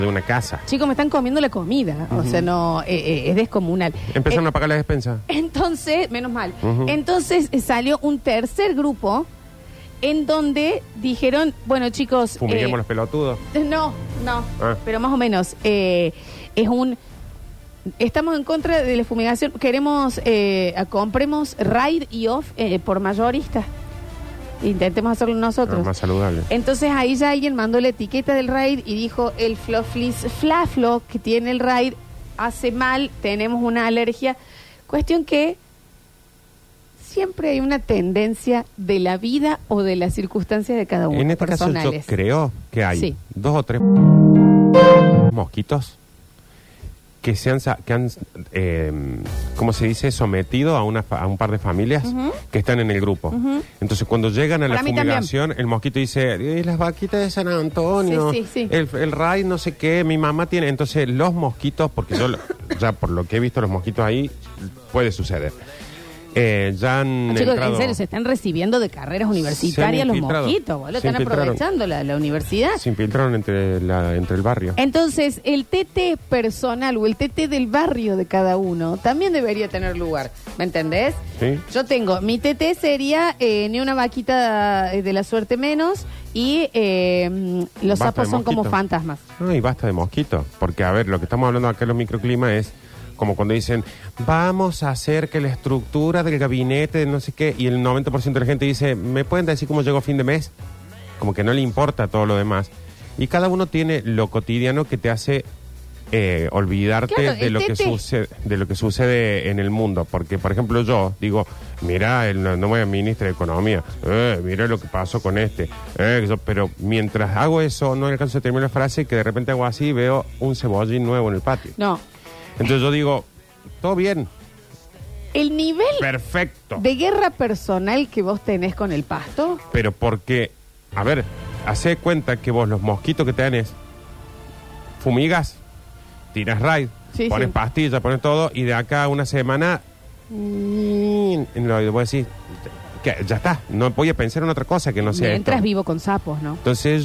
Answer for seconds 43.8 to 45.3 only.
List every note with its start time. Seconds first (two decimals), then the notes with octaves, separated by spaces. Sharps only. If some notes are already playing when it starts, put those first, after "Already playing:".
Already playing: G3 A#3
43.96 D#3
44.35 A#3
44.74 F3 C5
45.14 A#2